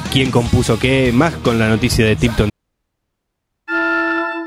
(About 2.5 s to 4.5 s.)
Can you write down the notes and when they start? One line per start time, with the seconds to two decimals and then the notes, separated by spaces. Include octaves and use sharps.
3.68 E4 A5 F6